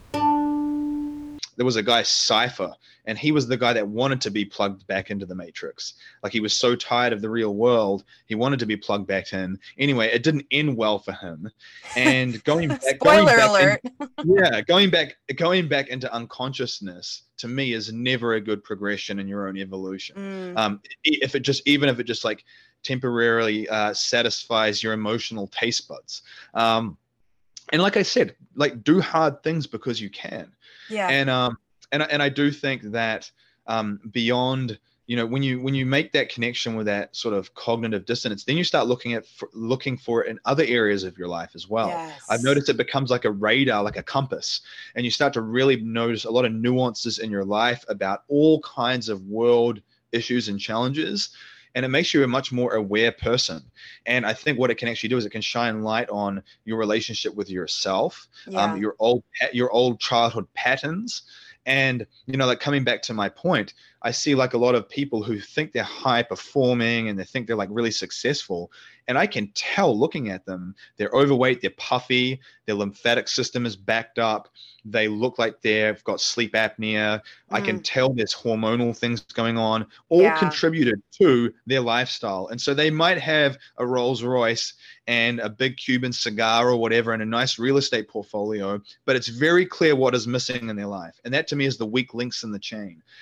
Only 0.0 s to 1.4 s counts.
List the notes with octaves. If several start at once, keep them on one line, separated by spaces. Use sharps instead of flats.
D4